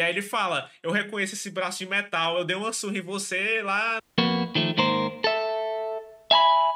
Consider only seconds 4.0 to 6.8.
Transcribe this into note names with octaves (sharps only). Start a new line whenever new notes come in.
F2 A#3 B3 F#4
D#3 F3 A3
G#2 D#3 A#3 A#4 C5
A4 E5
E5 G#5 A#5 B5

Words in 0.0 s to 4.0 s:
aí ele fala: Eu reconheço esse braço de metal, eu dei uma surra em você lá